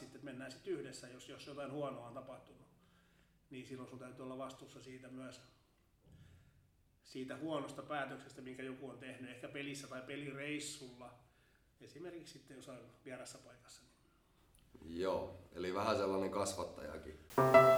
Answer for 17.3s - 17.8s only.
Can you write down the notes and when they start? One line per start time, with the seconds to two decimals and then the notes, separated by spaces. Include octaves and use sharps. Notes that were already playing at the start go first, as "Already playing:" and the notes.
17.38 C3
17.54 C3 E5